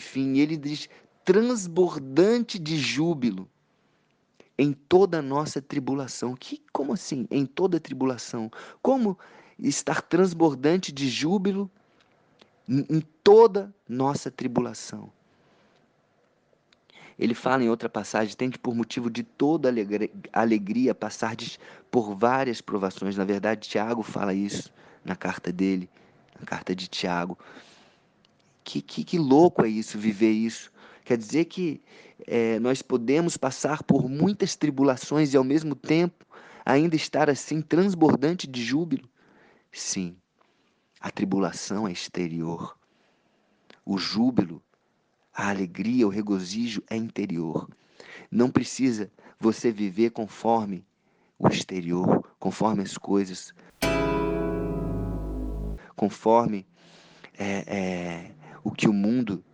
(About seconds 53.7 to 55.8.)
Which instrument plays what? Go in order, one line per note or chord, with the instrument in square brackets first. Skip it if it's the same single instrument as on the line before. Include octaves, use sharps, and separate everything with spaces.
[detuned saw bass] G#1 [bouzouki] C#3 E4 B4 [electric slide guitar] F3 C#4 G4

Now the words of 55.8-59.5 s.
conforme é, é, o que o mundo